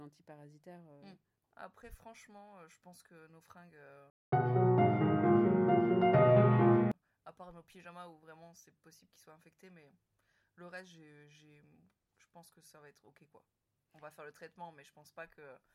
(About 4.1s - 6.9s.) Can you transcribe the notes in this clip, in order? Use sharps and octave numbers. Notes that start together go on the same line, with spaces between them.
B2 F#5
F#3
G#2 F5
D#3 G#3
A#2
F#3
A#2 F5
F#3
F5
B2 D#5
G#3
A#2